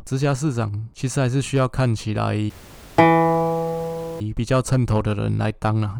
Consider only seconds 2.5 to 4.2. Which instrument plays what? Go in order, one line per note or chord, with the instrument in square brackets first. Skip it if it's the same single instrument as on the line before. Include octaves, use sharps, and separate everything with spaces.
[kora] E3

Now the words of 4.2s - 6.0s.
比较称头的人来当啊。